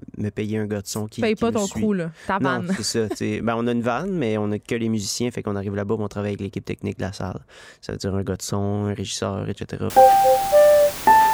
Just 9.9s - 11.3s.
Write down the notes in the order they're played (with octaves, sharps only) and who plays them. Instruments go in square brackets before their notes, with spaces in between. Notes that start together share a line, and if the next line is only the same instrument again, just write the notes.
[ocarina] C5 [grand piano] G5
[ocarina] C5
D5
[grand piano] A5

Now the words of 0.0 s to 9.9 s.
me payer un gars de son qui. Qui pas me ton suit. crew, là. Ta Non, vanne. c'est ça. Ben, on a une vanne, mais on a que les musiciens. Fait qu'on arrive là-bas, on travaille avec l'équipe technique de la salle. Ça veut dire un gars de son, un régisseur, etc.